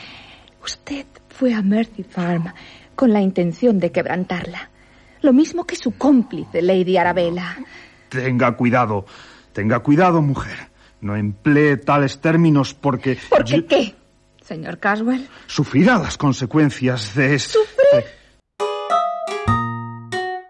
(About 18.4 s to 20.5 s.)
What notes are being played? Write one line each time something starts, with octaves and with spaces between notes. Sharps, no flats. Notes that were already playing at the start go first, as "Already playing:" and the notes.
G#4 B4 D5
E5 F5 D#6 E6
G4 G#4
A#2 A#5 D#6
F#4